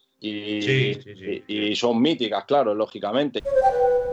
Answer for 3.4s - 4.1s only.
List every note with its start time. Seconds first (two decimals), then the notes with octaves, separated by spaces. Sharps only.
3.45 C#5
3.54 C5
3.63 G5
3.71 B4